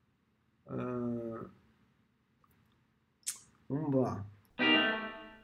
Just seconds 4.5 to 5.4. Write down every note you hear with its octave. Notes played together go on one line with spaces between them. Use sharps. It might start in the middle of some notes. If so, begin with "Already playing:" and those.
B3 D#4 G4 A#4
A3